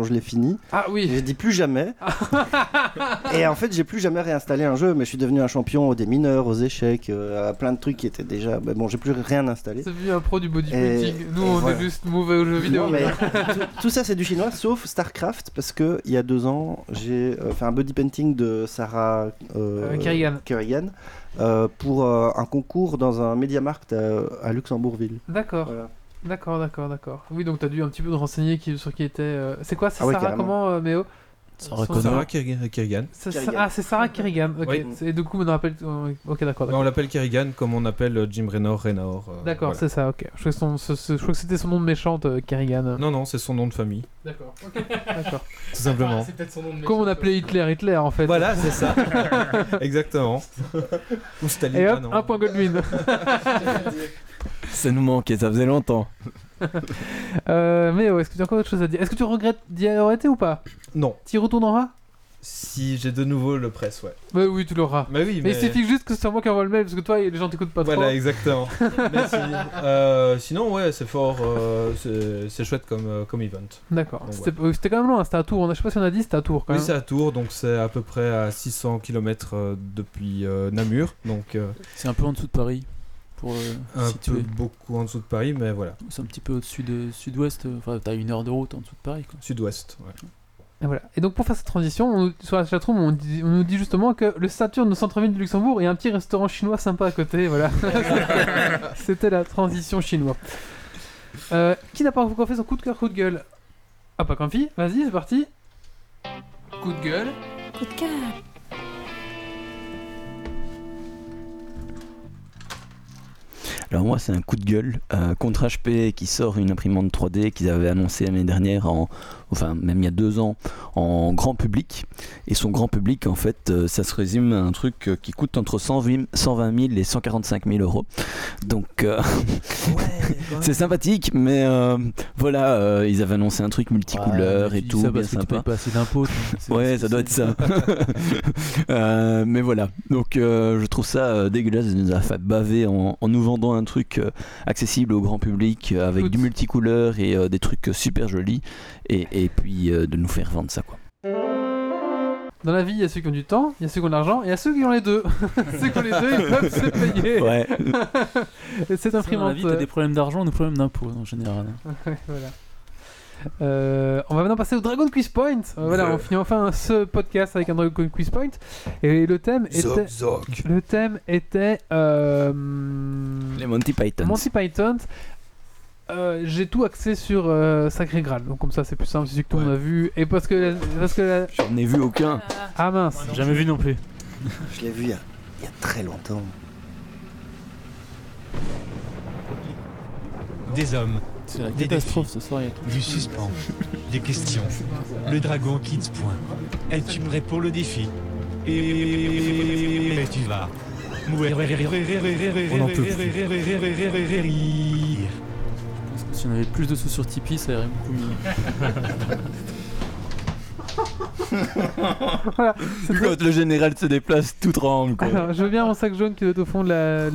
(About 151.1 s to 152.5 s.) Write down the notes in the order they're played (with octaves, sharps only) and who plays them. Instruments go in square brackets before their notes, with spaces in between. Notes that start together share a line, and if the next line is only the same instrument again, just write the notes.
[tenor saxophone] G3
A3
C4
F4
D4
C4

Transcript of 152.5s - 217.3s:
Dans la vie, il y a ceux qui ont du temps, il y a ceux qui ont de l'argent, et il y a ceux qui ont les deux. ceux qui ont les deux, ils peuvent se payer. Ouais, Et cette Dans la imprimante. vie, t'as des problèmes d'argent ou des problèmes d'impôts en général. Ouais, voilà. Euh, on va maintenant passer au Dragon Quiz Point. Euh, voilà, on finit enfin ce podcast avec un Dragon Quiz Point. Et le thème était. Le thème était. euh, les Monty Python. Monty Python. Euh, J'ai tout axé sur euh, Sacré Graal, donc comme ça c'est plus simple, c'est celui que tout le monde a vu. Et parce que, parce que la- J'en ai vu aucun. ah mince, Jamais vu non plus. Je l'ai vu il y, a, il y a très longtemps. Des hommes, C'est la Des catastrophe ce soir. il y a tout. du suspens, des questions. Le dragon quitte point. Es-tu prêt pour le défi? Et tu vas. On en peut Si on avait plus de sous sur Tipeee, ça irait beaucoup mieux. Quand le général se déplace, tout tremble quoi. Alors, je veux bien mon sac jaune qui doit être au fond de la, de